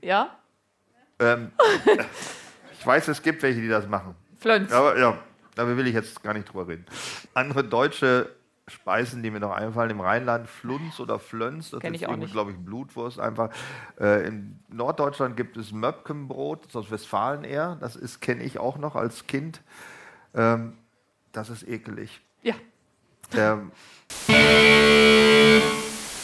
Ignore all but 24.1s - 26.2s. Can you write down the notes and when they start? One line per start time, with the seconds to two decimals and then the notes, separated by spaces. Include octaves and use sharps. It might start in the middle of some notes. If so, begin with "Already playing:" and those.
24.29 A3 D4